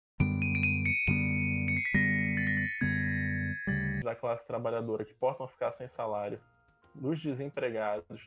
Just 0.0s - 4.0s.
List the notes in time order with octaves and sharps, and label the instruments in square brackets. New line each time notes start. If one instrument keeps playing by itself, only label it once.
[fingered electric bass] F#2 D3 G3 B3 [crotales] D7
[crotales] D#7
D7
D#7
C#7
[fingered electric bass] F#2 D3 G3 B3 [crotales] D#7
[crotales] C#7
C7
B6
[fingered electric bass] F#2 D3 G3 B3 [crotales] A#6
[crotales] A6
A#6
A6
[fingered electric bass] F#2 D3 G3 B3 [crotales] G#6
[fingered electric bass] D2 C#3 E3 G3 [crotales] A6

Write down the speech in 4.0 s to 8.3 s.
da classe trabalhadora que possam ficar sem salário, dos desempregados